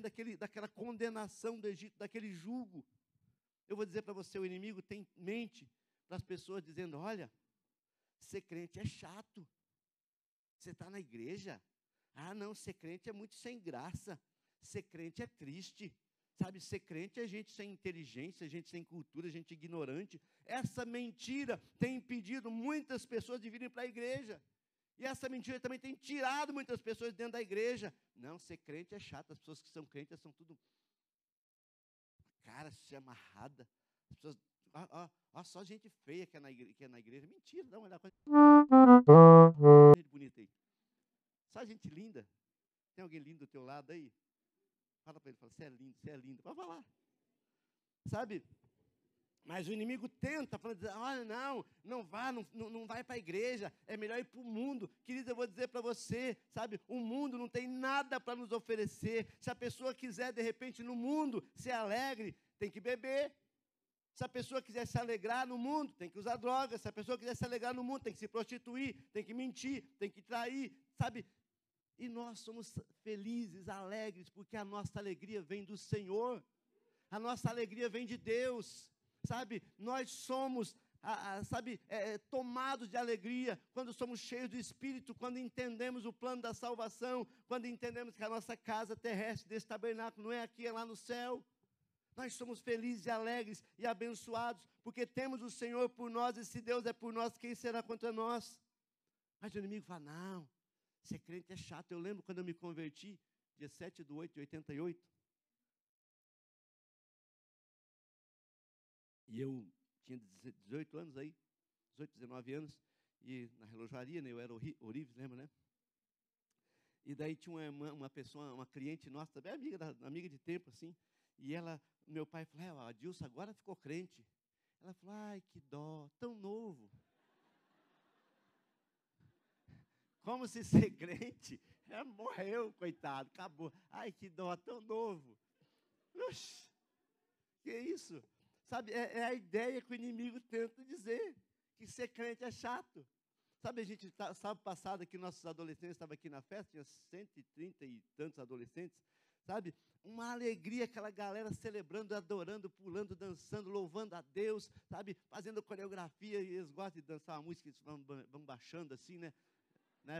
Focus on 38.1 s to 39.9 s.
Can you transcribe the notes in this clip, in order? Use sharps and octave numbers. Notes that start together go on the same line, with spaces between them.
D4
C4
B3
D3
E3
D3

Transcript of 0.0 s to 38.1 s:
daquele, daquela condenação do Egito, daquele jugo. Eu vou dizer para você: o inimigo tem mente para as pessoas dizendo: olha, Ser crente é chato. Você está na igreja? Ah, não, ser crente é muito sem graça. Ser crente é triste. Sabe, ser crente é gente sem inteligência, gente sem cultura, gente ignorante. Essa mentira tem impedido muitas pessoas de virem para a igreja. E essa mentira também tem tirado muitas pessoas dentro da igreja. Não, ser crente é chato. As pessoas que são crentes são tudo. Cara, se amarrada. As pessoas Ó, ó, só gente feia que é, na igreja, que é na igreja. Mentira, dá uma olhada com